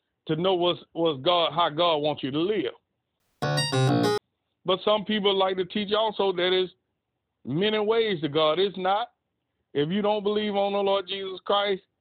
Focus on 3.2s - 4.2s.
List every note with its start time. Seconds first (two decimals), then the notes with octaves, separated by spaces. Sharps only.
3.42 D2
3.57 A#5
3.73 C3
3.88 A#1
4.04 G#3